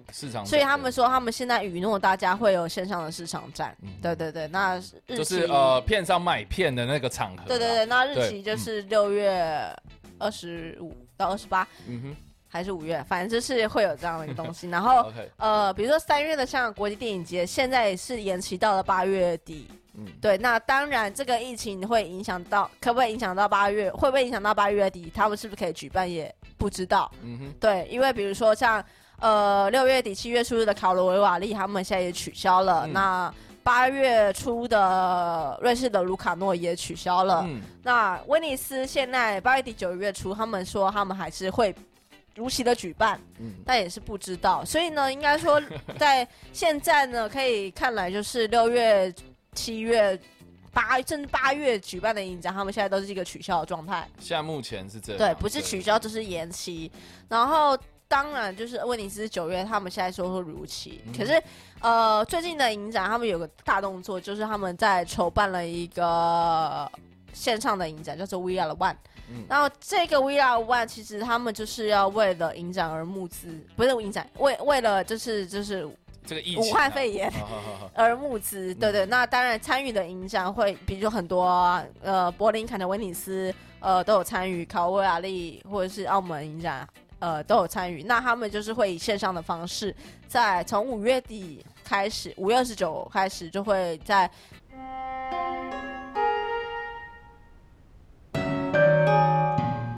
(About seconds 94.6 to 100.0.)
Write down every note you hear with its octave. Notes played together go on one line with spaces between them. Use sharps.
C4
F4
C#5
G#4 A#4
A#4
G1 A2 F#3 C#4 E5
D#3 F#3 D5 G6
G#4
A#2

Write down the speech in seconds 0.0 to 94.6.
市场。所以他们说他们现在允诺大家会有线上的市场展。对对对，那就是呃片上买片的那个场合。对对对，那日期就是六月。二十五到二十八，嗯哼，还是五月，反正就是会有这样的一个东西。然后，呃，比如说三月的像国际电影节，现在是延期到了八月底。嗯，对。那当然，这个疫情会影响到，可不可以影响到八月？会不会影响到八月底？他们是不是可以举办？也不知道。嗯哼，对，因为比如说像呃六月底七月初的考罗维瓦利，他们现在也取消了。那八月初的瑞士的卢卡诺也取消了。那威尼斯现在八月底九月初，他们说他们还是会如期的举办，但也是不知道。所以呢，应该说在现在呢，可以看来就是六月、七月、八甚至八月举办的影展，他们现在都是一个取消的状态。现在目前是这样，对，不是取消就是延期。然后。当然，就是威尼斯九月，他们现在说说如期。可是，呃，最近的影展，他们有个大动作，就是他们在筹办了一个 线上的影展，叫做 We Are One。然后这个 We Are One 其实他们就是要为了影展而募资，不是影展，为为了就是就是 这个武汉肺炎而募资。对对，那当然参与的影展会，比如说很多呃柏林、坎的、威尼斯，呃都有参与，考维亚利或者是澳门影展。呃都有参与。那他们就是会以线上的方式，在从五月底开始，五月二十九开始就会在。